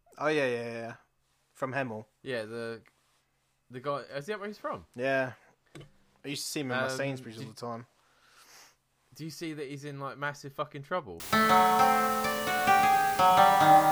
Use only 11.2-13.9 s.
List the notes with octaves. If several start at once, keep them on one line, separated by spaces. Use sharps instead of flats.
A3
F#3
C4
D5
F#4
G4
G#4
F#3
G3
D#3